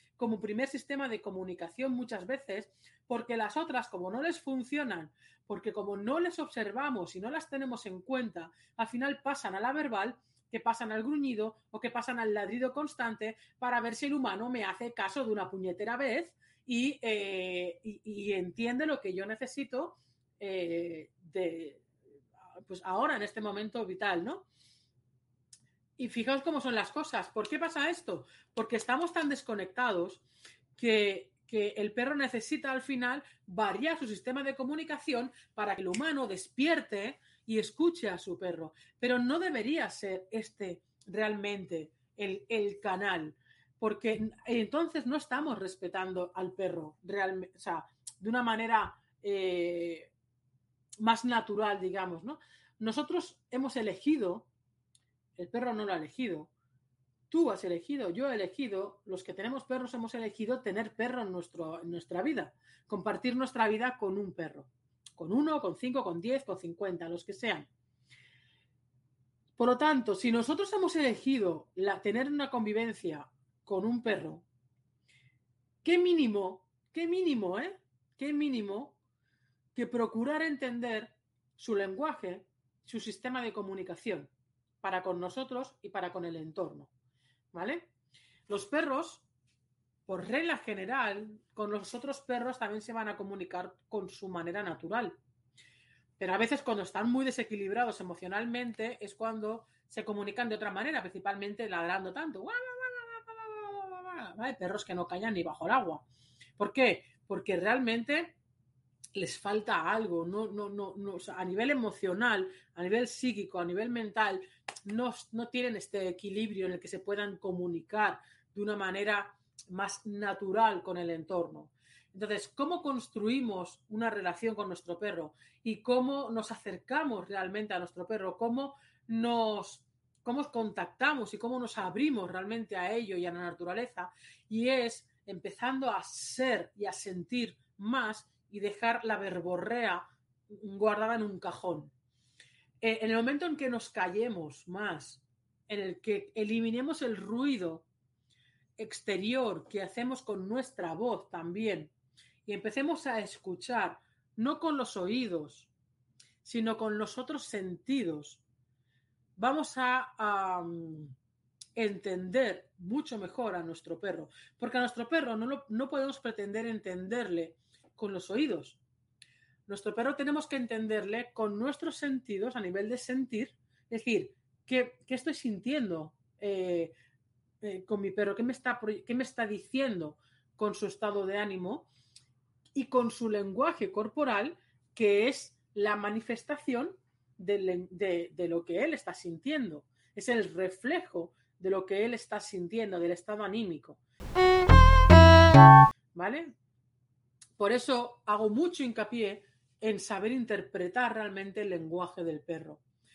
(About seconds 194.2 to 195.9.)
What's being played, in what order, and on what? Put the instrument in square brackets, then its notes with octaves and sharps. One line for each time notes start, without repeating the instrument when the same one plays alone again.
[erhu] F#4
[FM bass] E1 [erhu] C5
[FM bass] F2 [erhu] E4
[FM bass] C#3 [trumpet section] G5 A5 C#6